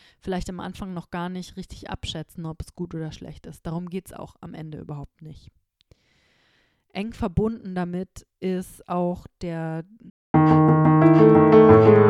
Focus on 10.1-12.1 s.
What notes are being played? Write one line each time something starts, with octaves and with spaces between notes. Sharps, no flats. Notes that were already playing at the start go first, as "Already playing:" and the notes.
D#3
D#3
D#3
D#3
E4
A3
D#3
A3
A2
G#3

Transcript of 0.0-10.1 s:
vielleicht am Anfang noch gar nicht richtig abschätzen, ob es gut oder schlecht ist. Darum geht es auch am Ende überhaupt nicht. Eng verbunden damit ist auch der